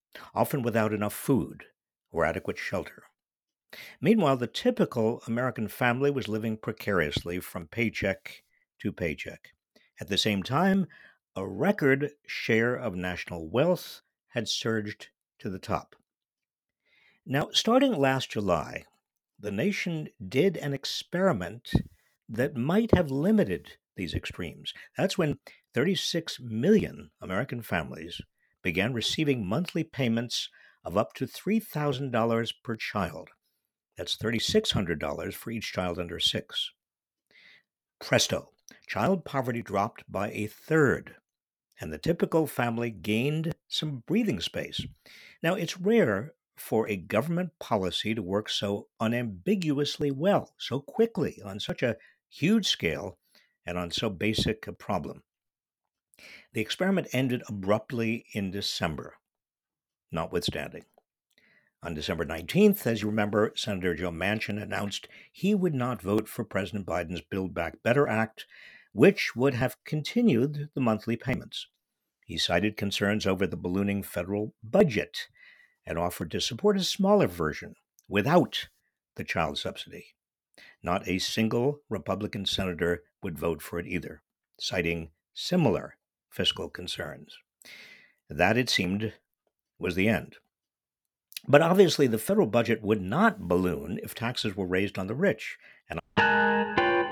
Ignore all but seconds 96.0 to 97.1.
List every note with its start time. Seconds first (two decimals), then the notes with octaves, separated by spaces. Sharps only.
96.18 G#3 A#4 G#5 A5 F#6
96.77 F4 B4 C#5 G5